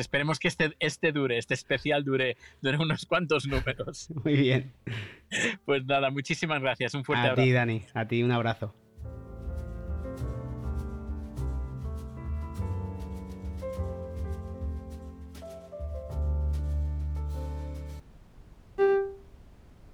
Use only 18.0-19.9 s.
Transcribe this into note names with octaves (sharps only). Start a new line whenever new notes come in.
G4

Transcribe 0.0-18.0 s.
Esperemos que este, este dure, este especial dure, dure unos cuantos números. Muy bien. Pues nada, muchísimas gracias. Un fuerte abrazo. A ti, Dani. A ti un abrazo.